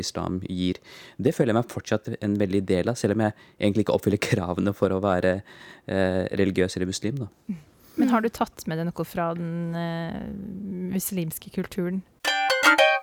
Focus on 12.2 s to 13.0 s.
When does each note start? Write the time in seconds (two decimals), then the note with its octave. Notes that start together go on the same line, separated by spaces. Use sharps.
12.25 D4 G5
12.50 C5 F#6
12.63 D4 D#4 C#6 F6
12.78 C#5 D#5 G5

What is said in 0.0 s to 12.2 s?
islam gir, det føler jeg meg fortsatt en veldig del av, selv om jeg egentlig ikke oppfyller kravene for å være eh, religiøs eller muslim. Da. Men har du tatt med deg noe fra den eh, muslimske kulturen